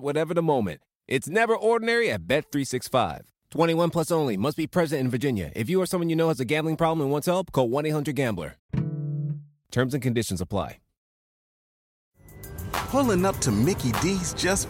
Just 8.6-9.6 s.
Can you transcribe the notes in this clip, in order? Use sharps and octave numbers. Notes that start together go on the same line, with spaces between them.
D3 E3